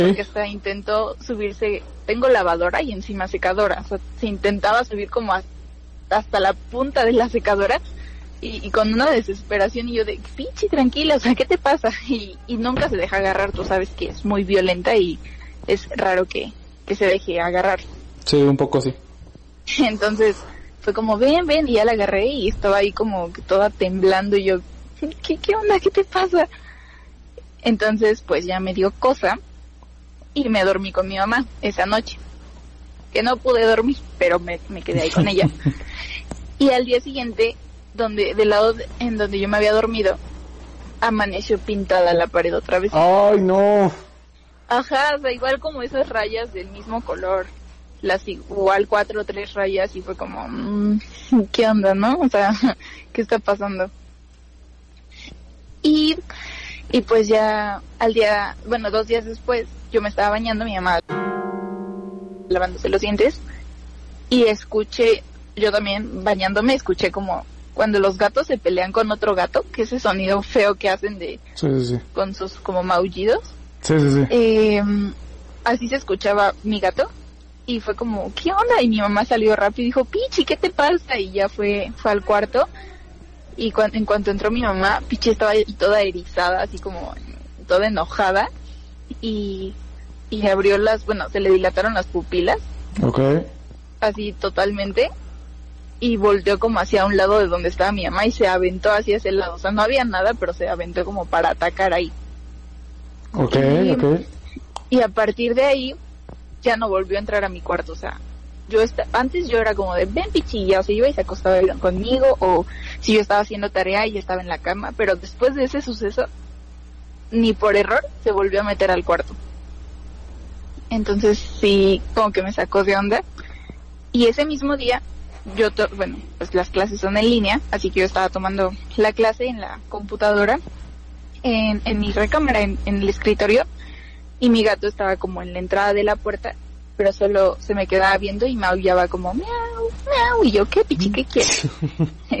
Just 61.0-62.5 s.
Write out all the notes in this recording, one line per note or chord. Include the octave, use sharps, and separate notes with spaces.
G3 G#3 A#3 F4 F#4 G#4